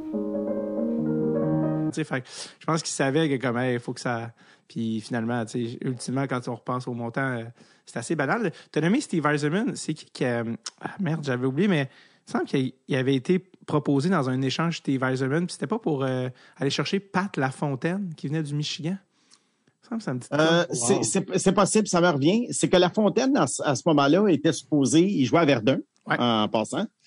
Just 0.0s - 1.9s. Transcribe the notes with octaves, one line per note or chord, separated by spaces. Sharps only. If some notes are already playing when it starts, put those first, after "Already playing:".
Already playing: D#4
G#3 C#5
G#3 C#5
C5
D#4 C#5
A#3 C5
D#3
A#4
G3
C#5
D#3
D#4 D#5